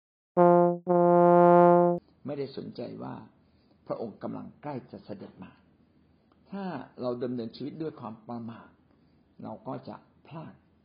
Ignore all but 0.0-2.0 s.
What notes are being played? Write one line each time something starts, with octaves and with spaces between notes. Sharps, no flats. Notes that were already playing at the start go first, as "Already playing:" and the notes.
F3
F3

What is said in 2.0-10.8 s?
ไม่ได้สนใจว่าพระองค์กำลังใกล้จะเสด็จมาถ้าเราดำเนินชีวิตด้วยความประมาทเราก็จะพลาด